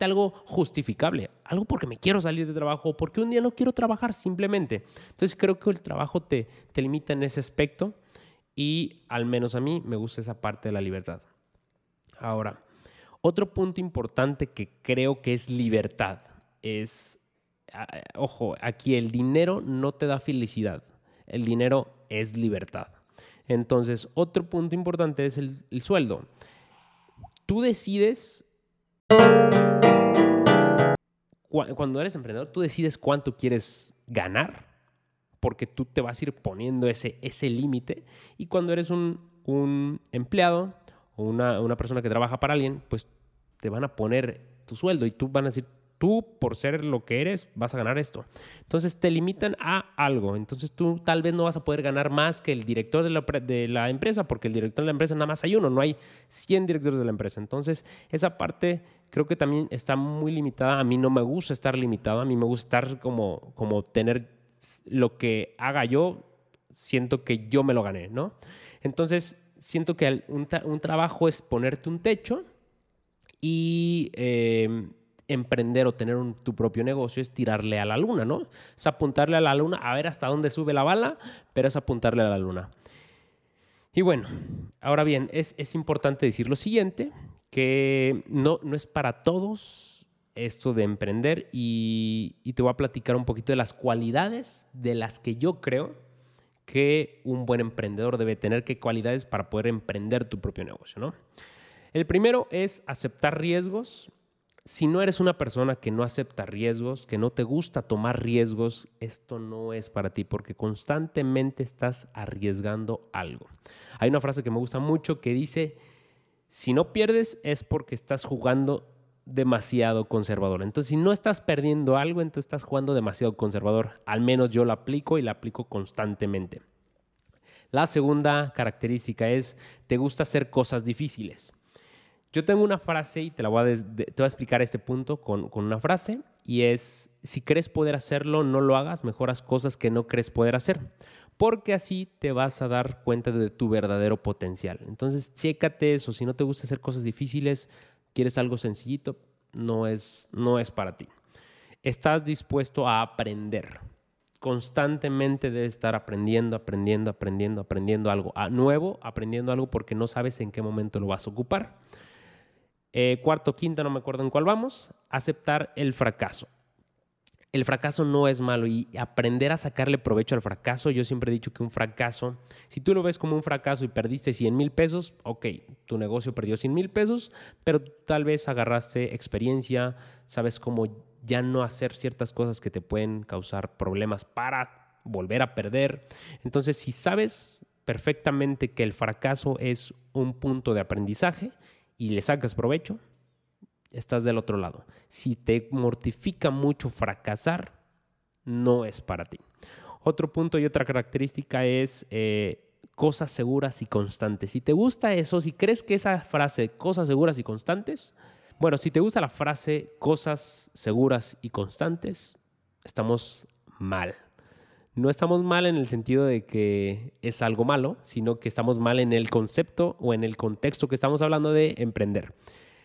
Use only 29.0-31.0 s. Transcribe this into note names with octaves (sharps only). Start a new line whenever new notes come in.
A3
C#3 G3 A#3
C#3 G3
A2 E3 G3 A#3
A2 E3 G3
C#3 E3 G3 D4
C#3 E3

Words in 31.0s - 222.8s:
cuando eres emprendedor, tú decides cuánto quieres ganar, porque tú te vas a ir poniendo ese, ese límite. Y cuando eres un, un empleado o una, una persona que trabaja para alguien, pues te van a poner tu sueldo y tú van a decir, tú por ser lo que eres vas a ganar esto. Entonces te limitan a algo. Entonces tú tal vez no vas a poder ganar más que el director de la, de la, empresa porque el director de la empresa nada más hay uno, no hay 100 directores de la empresa. Entonces esa parte creo que también está muy limitada. A mí no me gusta estar limitado, a mí me gusta estar como, como tener lo que haga yo, siento que yo me lo gané, ¿no? Entonces siento que un, trabajo es ponerte un techo y... Eh, emprender o tener tu propio negocio es tirarle a la luna, ¿no? Es apuntarle a la luna, a ver hasta dónde sube la bala, pero es apuntarle a la luna. Y bueno, ahora bien, es, es importante decir lo siguiente, que no, no es para todos esto de emprender y te voy a platicar un poquito de las cualidades de las que yo creo que un buen emprendedor debe tener, qué cualidades para poder emprender tu propio negocio, ¿no? El primero es aceptar riesgos si no eres una persona que no acepta riesgos, que no te gusta tomar riesgos, esto no es para ti porque constantemente estás arriesgando algo. Hay una frase que me gusta mucho que dice, si no pierdes es porque estás jugando demasiado conservador. Entonces, si no estás perdiendo algo, entonces estás jugando demasiado conservador. Al menos yo lo aplico y lo aplico constantemente. La segunda característica es, te gusta hacer cosas difíciles. Yo tengo una frase y te la voy a, te voy a explicar este punto con, con, una frase y es, si crees poder hacerlo, no lo hagas, mejoras cosas que no crees poder hacer, porque así te vas a dar cuenta de tu verdadero potencial. Entonces, chécate eso, si no te gusta hacer cosas difíciles, quieres algo sencillito, no es, no es para ti. Estás dispuesto a aprender. Constantemente debes estar aprendiendo, aprendiendo, aprendiendo, aprendiendo algo nuevo, aprendiendo algo porque no sabes en qué momento lo vas a ocupar. Eh, cuarto, quinta, no me acuerdo en cuál vamos. Aceptar el fracaso. El fracaso no es malo y aprender a sacarle provecho al fracaso. Yo siempre he dicho que un fracaso, si tú lo ves como un fracaso y perdiste 100 mil pesos, ok, tu negocio perdió 100 mil pesos, pero tal vez agarraste experiencia, sabes cómo ya no hacer ciertas cosas que te pueden causar problemas para volver a perder. Entonces, si sabes perfectamente que el fracaso es un punto de aprendizaje y le sacas provecho, estás del otro lado. Si te mortifica mucho fracasar, no es para ti. Otro punto y otra característica es eh, cosas seguras y constantes. Si te gusta eso, si crees que esa frase, cosas seguras y constantes, bueno, si te gusta la frase cosas seguras y constantes, estamos mal. No estamos mal en el sentido de que es algo malo, sino que estamos mal en el concepto o en el contexto que estamos hablando de emprender.